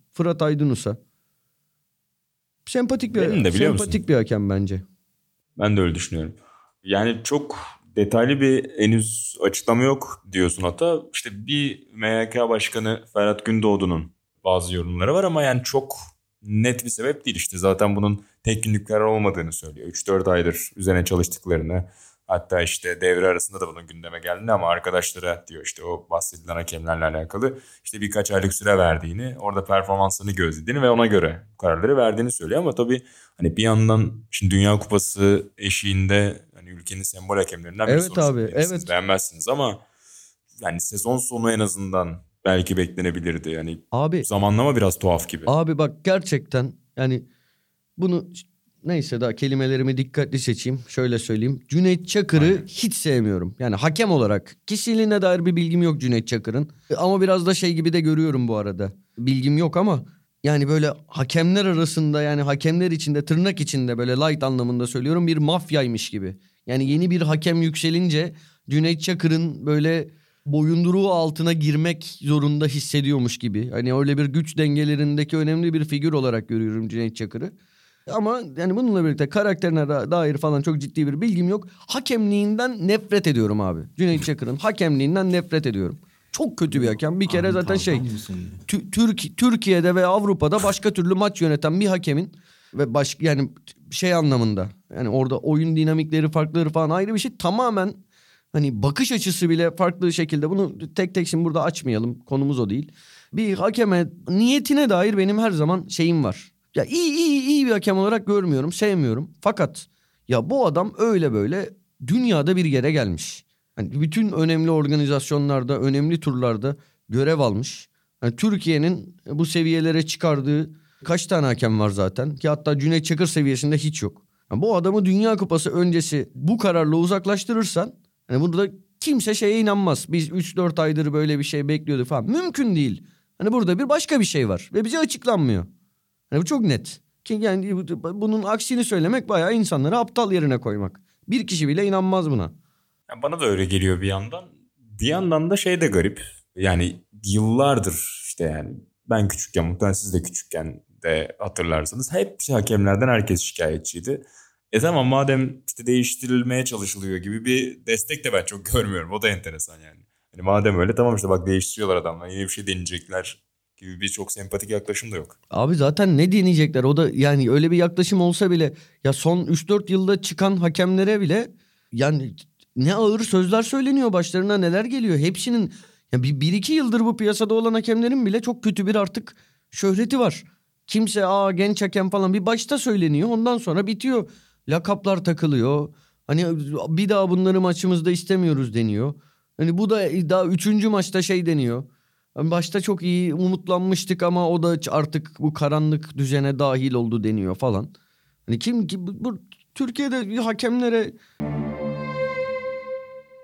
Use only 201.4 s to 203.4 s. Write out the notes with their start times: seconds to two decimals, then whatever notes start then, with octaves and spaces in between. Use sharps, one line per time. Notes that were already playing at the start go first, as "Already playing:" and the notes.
Already playing: D2 D3 A3
201.69 C5